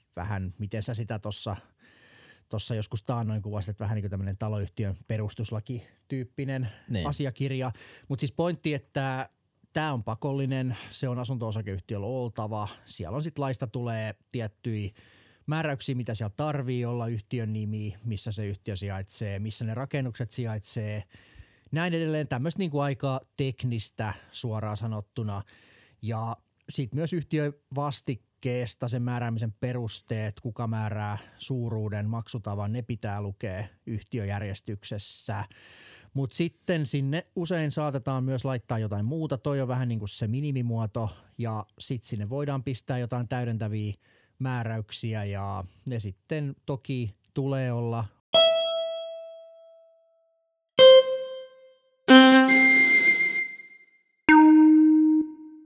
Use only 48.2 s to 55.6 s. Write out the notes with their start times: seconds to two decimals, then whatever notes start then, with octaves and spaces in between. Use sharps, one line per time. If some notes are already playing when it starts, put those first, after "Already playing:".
48.34 E5
50.79 C5
52.09 C4
52.49 C7
54.29 D#4